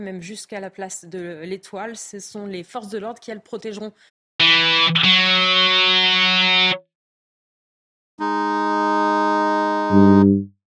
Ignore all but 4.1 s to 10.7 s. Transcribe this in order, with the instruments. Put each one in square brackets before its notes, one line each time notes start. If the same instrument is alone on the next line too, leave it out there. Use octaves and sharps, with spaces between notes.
[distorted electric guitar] E3
F#3
[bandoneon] G#3 D#4
[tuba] G2